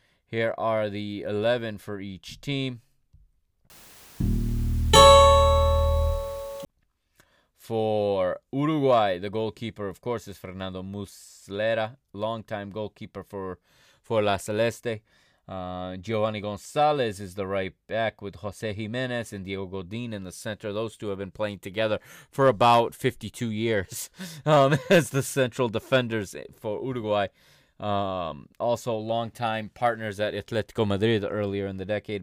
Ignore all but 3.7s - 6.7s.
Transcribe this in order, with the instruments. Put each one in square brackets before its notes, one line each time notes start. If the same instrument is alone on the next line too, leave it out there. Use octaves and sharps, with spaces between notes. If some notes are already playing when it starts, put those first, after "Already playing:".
[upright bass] D#1
[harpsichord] A4 C#5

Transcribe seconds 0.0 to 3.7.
Here are the 11 for each team.